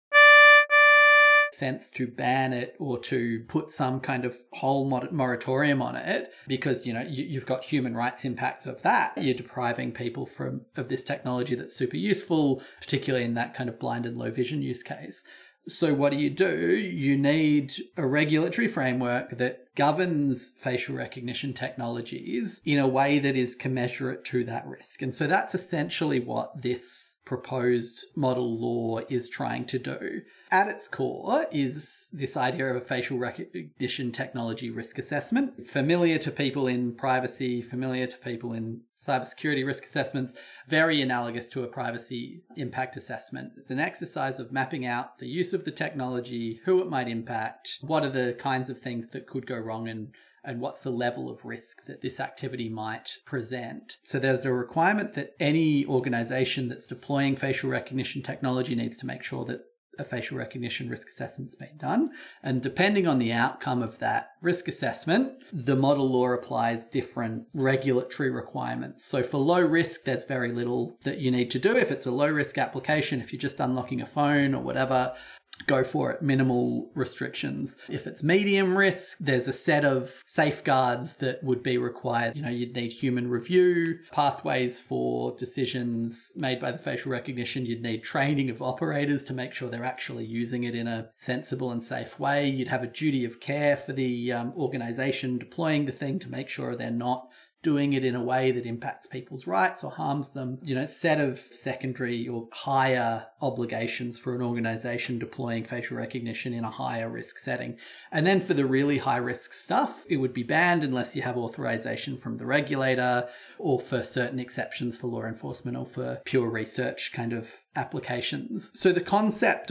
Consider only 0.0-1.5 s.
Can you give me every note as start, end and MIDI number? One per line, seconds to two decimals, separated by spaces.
0.14 0.59 74
0.72 1.43 74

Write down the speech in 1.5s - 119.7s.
sense to ban it or to put some kind of whole moratorium on it because, you know, you, have got human rights impacts of that. You're depriving people from, of this technology that's super useful, particularly in that kind of blind and low vision use case. So what do you do? You need a regulatory framework that governs facial recognition technologies in a way that is commensurate to that risk. And so that's essentially what this proposed model law is trying to do. At its core is this idea of a facial recognition technology risk assessment, familiar to people in privacy, familiar to people in cybersecurity risk assessments, very analogous to a privacy impact assessment. It's an exercise of mapping out the use of the technology, who it might impact, what are the kinds of things that could go wrong and and what's the level of risk that this activity might present. So there's a requirement that any organization that's deploying facial recognition technology needs to make sure that a facial recognition risk assessment's been done. And depending on the outcome of that risk assessment, the model law applies different regulatory requirements. So for low risk, there's very little that you need to do. If it's a low risk application, if you're just unlocking a phone or whatever, go for it, minimal restrictions. If it's medium risk, there's a set of safeguards that would be required. You know, you'd need human review, pathways for decisions made by the facial recognition. You'd need training of operators to make sure they're actually using it in a sensible and safe way. You'd have a duty of care for the um, organization deploying the thing to make sure they're not doing it in a way that impacts people's rights or harms them, you know, set of secondary or higher obligations for an organization deploying facial recognition in a higher risk setting. And then for the really high risk stuff, it would be banned unless you have authorization from the regulator or for certain exceptions for law enforcement or for pure research kind of applications. So the concept